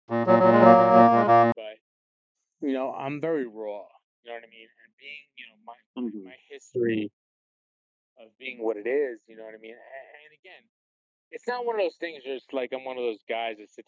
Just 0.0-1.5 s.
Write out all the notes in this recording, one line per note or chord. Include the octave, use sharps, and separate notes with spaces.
A#2
A#2 F#3
A#2 F#3
G#3
F#3 A#3
A#2
A#2
A#2 G#3
A#2 A#3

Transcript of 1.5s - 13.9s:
But you know, I'm very raw. You know what I mean? And being you know my Mhm. my history of being what it is, you know what I mean? And, again, it's not one of those things just like I'm one of those guys that sit